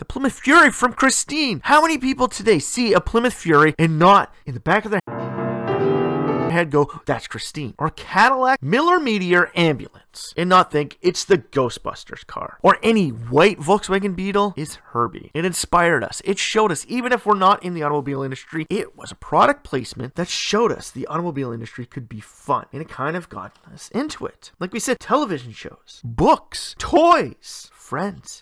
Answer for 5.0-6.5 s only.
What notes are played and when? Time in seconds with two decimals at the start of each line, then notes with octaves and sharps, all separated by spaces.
5.07 C2 A#2
5.38 C2 A#2
5.68 E2 D3 G4
5.97 E2 D3
6.28 C3 E3 A4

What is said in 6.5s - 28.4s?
head go, that's Christine? Or Cadillac Miller Meteor ambulance and not think it's the Ghostbusters car. Or any white Volkswagen Beetle is Herbie. It inspired us. It showed us, even if we're not in the automobile industry, it was a product placement that showed us the automobile industry could be fun. And it kind of got us into it. Like we said, television shows, books, toys, friends.